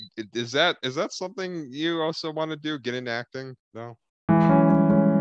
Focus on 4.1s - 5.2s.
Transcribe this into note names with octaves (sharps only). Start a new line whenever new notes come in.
E3 G#3
F#3 C#4
G3 C#4
G#3 C#4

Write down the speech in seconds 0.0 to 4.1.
Is that is that something you also want to do? Get into acting? No.